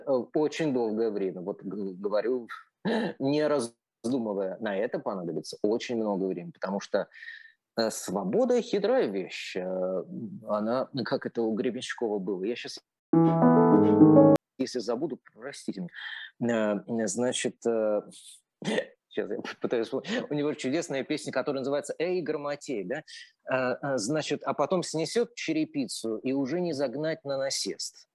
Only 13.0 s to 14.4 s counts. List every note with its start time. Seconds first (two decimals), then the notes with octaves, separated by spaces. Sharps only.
13.13 E3
13.27 E4
13.42 B3
13.56 A4
13.72 G#2
13.86 A3
14.00 D#3
14.16 C#4